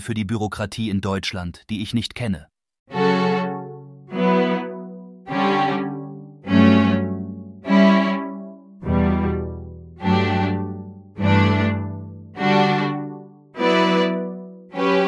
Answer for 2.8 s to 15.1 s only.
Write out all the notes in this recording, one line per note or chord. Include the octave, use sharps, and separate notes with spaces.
C#3 F#3 C#4 F#4 A4
F#3 B3 E4
D3 G3 C#4 G4
G2 F#3 A3 C#4
G3 C#4 E4
E2 B2 G3
G2 F#3 A3 D4 G4
G2 E3 A3 D4
D3 G3 D4 F#4
F#3 B3 E4 B4 D5
F#3 C#4 G4 B4